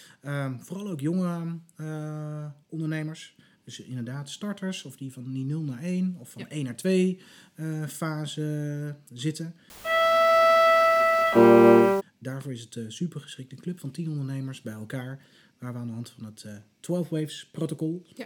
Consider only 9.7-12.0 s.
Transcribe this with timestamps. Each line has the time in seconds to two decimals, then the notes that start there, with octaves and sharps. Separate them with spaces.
9.88 E5
11.36 A#2 G3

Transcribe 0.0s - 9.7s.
ehm, vooral ook jonge ondernemers. Dus inderdaad starters, of die van die 0 naar 1 of van ja. 1 naar 2 fase zitten.